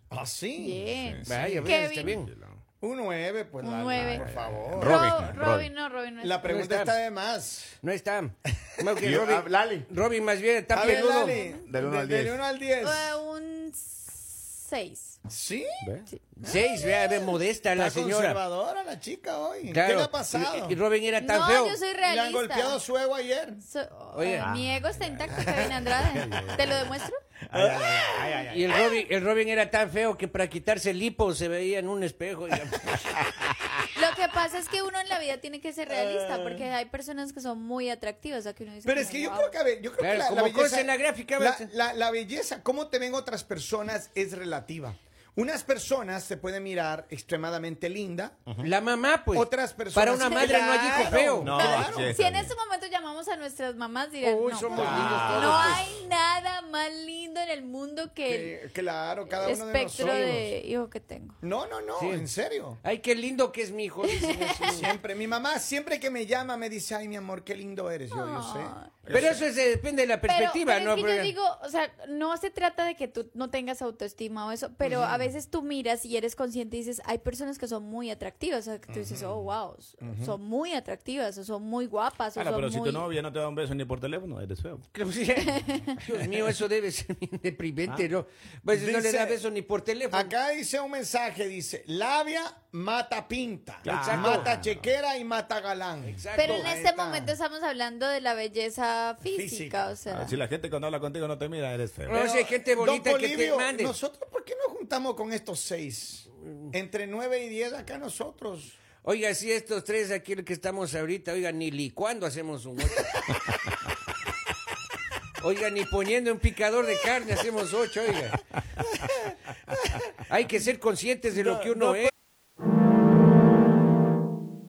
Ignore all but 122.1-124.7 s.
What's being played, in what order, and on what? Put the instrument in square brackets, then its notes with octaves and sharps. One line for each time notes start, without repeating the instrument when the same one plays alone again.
[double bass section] D#3 E3 G3 A3 A#3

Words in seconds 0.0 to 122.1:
Ah, sí. Bien. Sí, Vaya, pues, está bien. Un 9, pues Un la- nueve. por favor. Robin, Ro- Robin. Robin, no, Robin no es. La pregunta No está. está de más. No está. Que Yo- Robin, ah, Lali. Robin más bien está A peludo. Del uno al Del diez. uno al 10. Eh, un 6. ¿Sí? ¿Ve? Seis, vea, ve, modesta la Está señora. conservadora la chica hoy. Claro. ¿Qué le ha pasado? Y, y Robin era tan No, feo. yo soy Le realista. han golpeado su ego ayer. So- Oye. eh, mi ego está intacto, Kevin Andrade. ¿Te lo demuestro? Ay, ay, ay. Y el Robin, el Robin era tan feo que para quitarse el lipo se veía en un espejo. y- Lo que pasa es que uno en la vida tiene que ser realista, porque hay personas que son muy atractivas, o sea, que uno dice Pero es que yo "Wow". creo que, a ver, yo creo Claro, que la, como la belleza... cosa en la gráfica, la- la belleza, cómo te ven otras personas es relativa. Unas personas se pueden mirar extremadamente linda. La mamá, pues. Otras personas- Para una madre no hay hijo feo. No, Claro. Si en este momento llamamos a nuestras mamás, dirán, Uy, no, somos no lindos todos. no pues. hay nada más lindo en el mundo que Que- claro, cada el uno de espectro nosotros. de hijo que tengo. No, no, no, Sí. en serio. Ay, qué lindo que es mi hijo. Siempre, mi mamá siempre que me llama me dice, ay, mi amor, qué lindo eres. Yo, yo sé. Pero eso es, depende de la perspectiva, pero ¿no? es que yo digo, o sea, no se trata de que tú no tengas autoestima o eso, pero a veces tú miras y eres consciente y dices, hay personas que son muy atractivas, o sea, que tú dices, oh, wow, son muy atractivas, o son muy guapas, o Ahora, son pero si tu novia no te da un beso ni por teléfono, eres feo. Sí. Dios mío, eso debe ser bien deprimente, ¿no? Pues no le Dice- da beso ni por teléfono. Acá dice un mensaje, dice, labia mata pinta, Claro. mata chequera y mata galán. Exacto. Pero en este momento estamos hablando de la belleza física, Física. o sea... Ah, Si la gente cuando habla contigo no te mira, eres feo. No, si hay gente bonita que te mande. Nosotros, ¿por qué no juntamos con estos seis? Entre nueve y diez acá nosotros. Oiga, si estos tres aquí que estamos ahorita, oiga, ni licuando hacemos un ocho. Oiga, ni poniendo un picador de carne hacemos ocho, oiga. Hay que ser conscientes de lo que uno no, es.